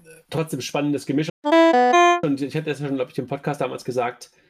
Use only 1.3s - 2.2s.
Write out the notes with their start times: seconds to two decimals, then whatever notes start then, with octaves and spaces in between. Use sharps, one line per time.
1.45 D4
1.52 E4
1.73 B3
1.93 F4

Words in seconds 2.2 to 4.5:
Und ich hatte das schon, glaube ich, im Podcast damals gesagt,